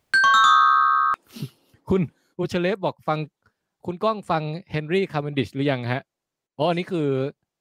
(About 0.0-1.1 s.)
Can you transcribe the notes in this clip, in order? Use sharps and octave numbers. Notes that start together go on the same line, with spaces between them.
G6
C#6
E6
D#6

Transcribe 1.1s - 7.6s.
คุณอุชเลฟบอกฟังคุณก้องฟังเฮนรี่คาร์เวนดิชหรือยังฮะอ๋ออันนี้คือ